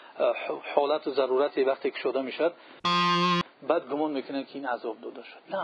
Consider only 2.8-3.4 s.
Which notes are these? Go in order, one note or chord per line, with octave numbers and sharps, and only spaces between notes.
F3